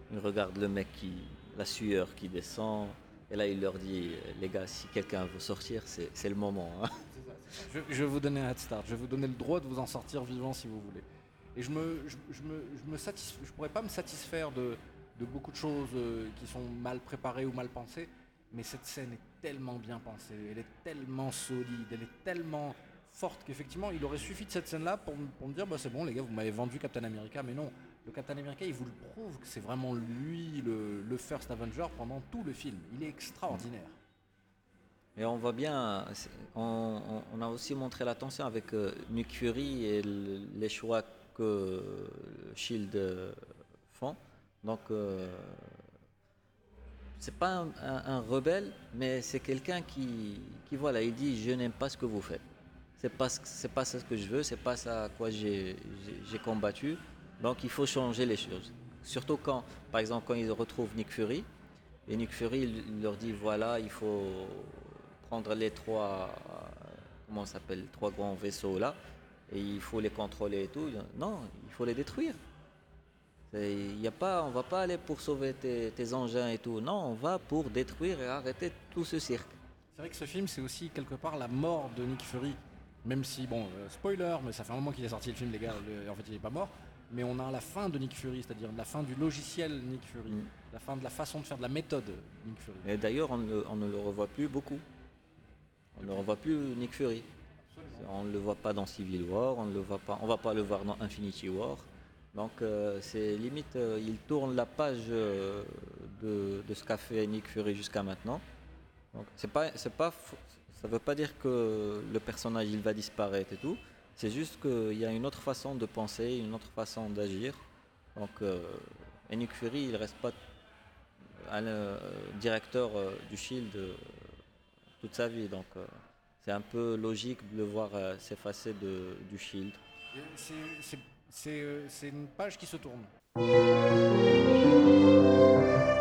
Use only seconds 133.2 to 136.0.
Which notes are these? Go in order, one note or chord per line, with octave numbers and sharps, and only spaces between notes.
A#2 B4
A#2
F4 C#5
A#2
G3 A#4
F2
C4 B4
D3
G2 C5
G2
C3 C5
C3
C2 D5
C2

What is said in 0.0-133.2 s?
Il regarde le mec qui, la sueur qui descend. Et là, il leur dit, les gars, si quelqu'un veut sortir, c'est c'est le moment. hein. Je, je vais vous donner un head start, je vais vous donner le droit de vous en sortir vivant si vous voulez. Et je me, je, me, je me je pourrais pas me satisfaire de, beaucoup de choses euh, qui sont mal préparées ou mal pensées, mais cette scène est tellement bien pensée, elle est tellement solide, elle est tellement forte qu'effectivement il aurait suffi de cette scène-là pour, pour me dire bah c'est bon les gars vous m'avez vendu Captain America, mais non, le Captain America il vous le prouve que c'est vraiment lui le, le first Avenger pendant tout le film, il est extraordinaire. Et on voit bien, on, on- a aussi montré l'attention avec euh, Nick Fury et le- les choix que Shield euh, font. Donc, euh, c'est pas un, rebelle, mais c'est quelqu'un qui, qui, voilà, il dit je n'aime pas ce que vous faites. C'est pas ce- c'est pas ça que je veux, c'est pas ça à quoi j'ai combattu. Donc il faut changer les choses. Surtout quand, par exemple, quand ils retrouvent Nick Fury, et Nick Fury il- leur dit voilà, il faut prendre les trois, euh, comment s'appelle, trois grands vaisseaux là, et il faut les contrôler et tout. Non, il faut les détruire. Il y a pas, on va pas aller pour sauver tes, tes engins et tout. Non, on va pour détruire et arrêter tout ce cirque. C'est vrai que ce film, c'est aussi quelque part la mort de Nick Fury. Même si, bon, euh, spoiler, mais ça fait un moment qu'il est sorti le film, les gars, le- en fait, il n'est pas mort. Mais on a la fin de Nick Fury, c'est-à-dire la fin du logiciel Nick Fury, Mm. la fin de la façon de faire de la méthode Nick Fury. Et d'ailleurs, on, ne- on ne le revoit plus beaucoup. On ne revoit plus Nick Fury. On ne le voit pas dans Civil War, on ne le voit pas, on va pas le voir dans Infinity War. Donc euh, c'est limite, euh, il tourne la page euh, de, ce qu'a fait Nick Fury jusqu'à maintenant. Donc c'est pas, c'est pas, ça veut pas dire que le personnage il va disparaître et tout. C'est juste qu'il y a une autre façon de penser, une autre façon d'agir. Donc Nick Fury il reste pas un directeur du Shield toute sa vie. Donc c'est un peu logique de le voir euh, s'effacer de- du Shield. C'est- euh, c'est une page qui se tourne.